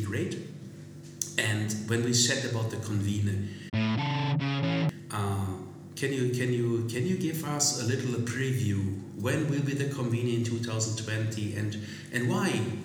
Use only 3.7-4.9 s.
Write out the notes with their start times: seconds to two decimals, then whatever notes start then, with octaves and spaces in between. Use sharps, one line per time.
3.74 A2
3.97 C#3 A4
4.40 C#3
4.63 E3 C#4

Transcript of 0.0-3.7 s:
great. And when we said about the Convene,